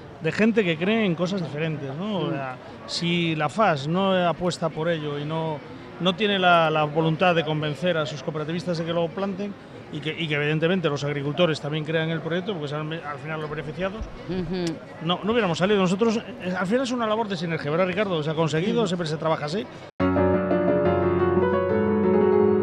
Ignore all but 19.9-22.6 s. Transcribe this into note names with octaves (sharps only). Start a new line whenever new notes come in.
F#2 C#4
F#2 D4
F#2 D4
F3 D4
C#3 D4
F#2 F4
F3 F#4
F#2 F#4
F#3
B4
F#3 C#5
G#2 A4
G#2 A4
F#3 A4
G#4
F#3 F#4
G#4
G#2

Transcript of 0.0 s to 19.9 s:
de gente que cree en cosas diferentes. ¿no? Mm. si la FAS no apuesta por ello y no, no tiene la, la, voluntad de convencer a sus cooperativistas de que lo planten, y que, y que, evidentemente los agricultores también crean el proyecto porque son al final los beneficiados, no, no hubiéramos salido. Nosotros, eh, al final es una labor de sinergia, ¿verdad, Ricardo? Se ha conseguido, siempre se trabaja así